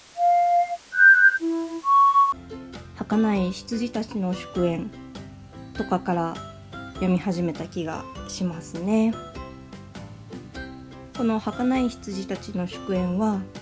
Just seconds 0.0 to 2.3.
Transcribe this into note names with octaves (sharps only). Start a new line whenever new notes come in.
F5
F#6 G6
E4
C#6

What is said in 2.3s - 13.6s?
儚い羊たちの祝宴とかから読み始めた気がしますね。この儚い羊たちの祝宴は